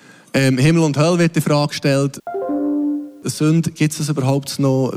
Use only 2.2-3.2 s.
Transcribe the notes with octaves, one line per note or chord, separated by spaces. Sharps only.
F5
G4
C5
D4